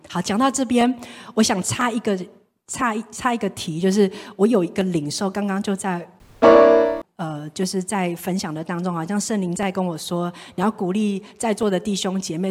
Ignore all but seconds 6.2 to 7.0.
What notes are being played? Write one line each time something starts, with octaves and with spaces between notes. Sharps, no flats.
A#3 D4 E4 A#4 C#5 D5